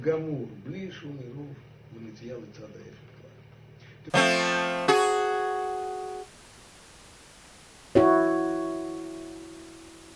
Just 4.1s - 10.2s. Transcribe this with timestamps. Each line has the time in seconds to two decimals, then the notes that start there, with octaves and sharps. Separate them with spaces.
4.14 F3 A3 C4
4.88 F#4 G#4
7.95 E4 F#4 C#5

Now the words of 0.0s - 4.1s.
גמור, בלי שום עירוב ונטייה לצד ההפך כלל. То